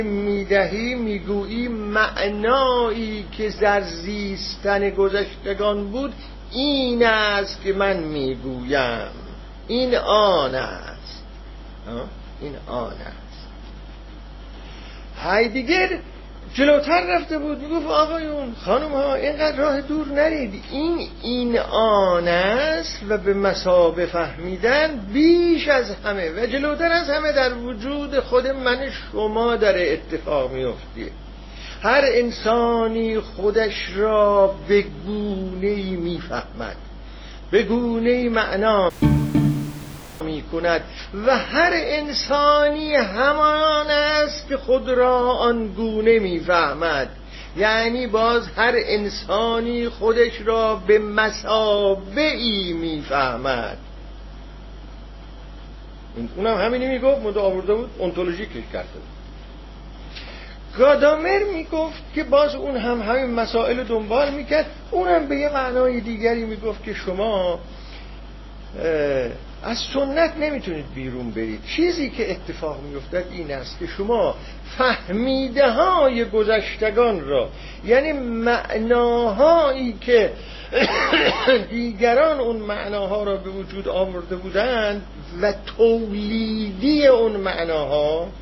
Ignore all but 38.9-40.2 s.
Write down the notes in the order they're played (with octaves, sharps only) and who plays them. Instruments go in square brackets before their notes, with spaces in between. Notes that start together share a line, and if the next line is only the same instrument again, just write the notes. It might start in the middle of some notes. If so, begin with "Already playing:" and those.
[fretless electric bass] D2 D3 A3 D4
D3 A3 D4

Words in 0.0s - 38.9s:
می‌دهی می‌گویی معنایی که در زیستن گذشتگان بود این است که من می‌گویم. این آن است. این آن است. هایدگر جلوتر رفته بود می‌گفت آقایون خانم ها اینقدر راه دور نرید. این این آن است و به مسابه فهمیدن بیش از همه و جلوتر از همه در وجود خود من شما داره اتفاق میفته هر انسانی خودش را به گونه می‌فهمد به گونه معنا